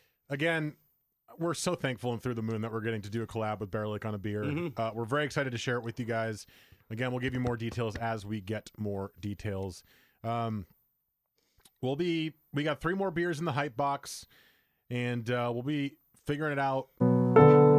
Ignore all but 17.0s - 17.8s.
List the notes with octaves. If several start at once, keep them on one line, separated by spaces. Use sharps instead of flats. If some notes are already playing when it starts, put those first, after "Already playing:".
Already playing: B2 F#3 B3
D3 B3 A4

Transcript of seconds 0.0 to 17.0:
Again, we're so thankful and through the moon that we're getting to do a collab with Lake on a beer. Uh, we're very excited to share it with you guys. Again, we'll give you more details as we get more details. Um, we'll be we got three more beers in the hype box, and uh, we'll be figuring it out.